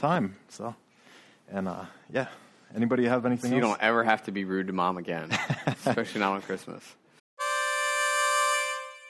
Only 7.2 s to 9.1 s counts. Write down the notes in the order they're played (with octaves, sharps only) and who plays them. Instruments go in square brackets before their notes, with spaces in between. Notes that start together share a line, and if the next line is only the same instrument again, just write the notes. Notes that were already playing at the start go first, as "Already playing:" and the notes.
[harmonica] C5 D5